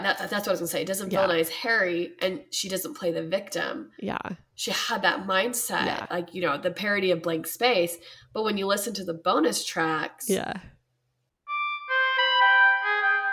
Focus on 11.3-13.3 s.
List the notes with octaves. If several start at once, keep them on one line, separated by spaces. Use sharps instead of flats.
D6
C5
B5
G5
G#4
G5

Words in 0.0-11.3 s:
that's that's what I was gonna say. It doesn't Yeah. villainize Harry, and she doesn't play the victim. Yeah. She had that mindset, Yeah. like you know, the parody of Blank Space. But when you listen to the bonus tracks, Yeah.